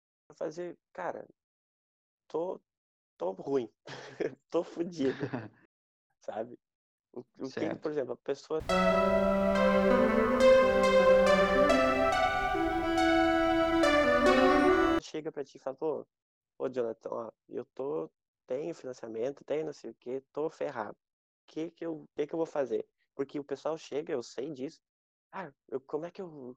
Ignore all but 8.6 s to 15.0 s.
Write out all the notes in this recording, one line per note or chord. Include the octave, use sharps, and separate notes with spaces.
F#3 E5
G3
C5
B3
A3
A3
B3
B3
B3 C5
G3
C5
F#3
G3
F#3 D5
G3
C4
D4
C4 E5
G4
F#5
E4
E4
E4
F#5
E4
D4 D5
B3
D4
C4 F#4
C4
D4
D4
E4